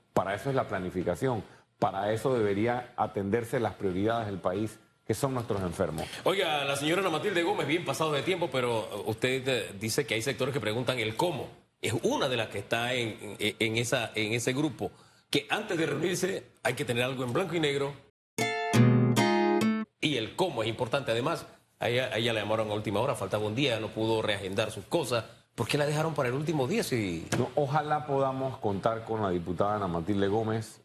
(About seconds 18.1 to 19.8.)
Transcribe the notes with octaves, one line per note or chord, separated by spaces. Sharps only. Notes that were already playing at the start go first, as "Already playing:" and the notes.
A4 F5
D#2 B2 G#3
G#3 D#4 F4 G#4
A3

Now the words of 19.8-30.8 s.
y el cómo es importante. Además, a ella, le llamaron a última hora, faltaba un día, no pudo reagendar sus cosas. ¿Por qué la dejaron para el último día? Si... ojalá podamos contar con la diputada Ana Matilde Gómez.